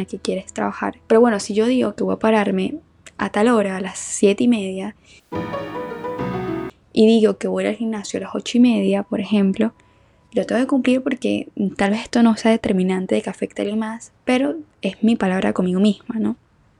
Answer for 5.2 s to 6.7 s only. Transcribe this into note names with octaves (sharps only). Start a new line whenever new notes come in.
A#1 G#2 E3 B4
C#5
B4
A#4
B4
C#2 B2 F#3 B4
F#4
E4